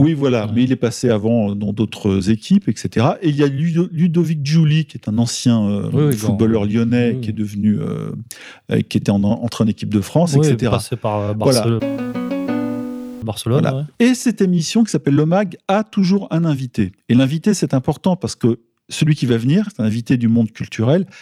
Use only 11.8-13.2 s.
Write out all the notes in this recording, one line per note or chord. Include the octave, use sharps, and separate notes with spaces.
A#2 C#4
B3
F#3 B3
C#4
A#2 B3 D4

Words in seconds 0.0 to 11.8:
Oui, voilà, mais il est passé avant dans d'autres équipes, etc. Et il y a Ludo- Ludovic Giuli, qui est un ancien euh, Oui, footballeur lyonnais, Oui, qui est devenu, euh, qui était en, en équipe de France, Oui, etc. passé par euh, Voilà.